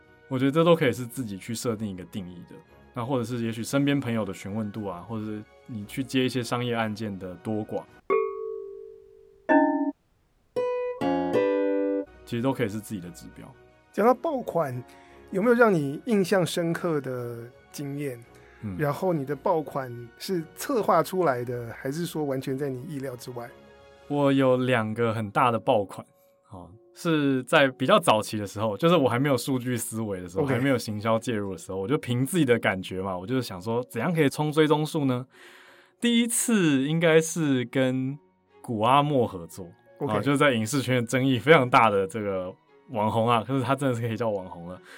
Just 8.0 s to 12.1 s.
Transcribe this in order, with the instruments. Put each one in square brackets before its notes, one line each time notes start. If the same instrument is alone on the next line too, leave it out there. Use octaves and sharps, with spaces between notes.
[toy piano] G4 A4
C#4 D4 E4 D#5
[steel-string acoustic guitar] B4
F2 C#4
D4 G4 B4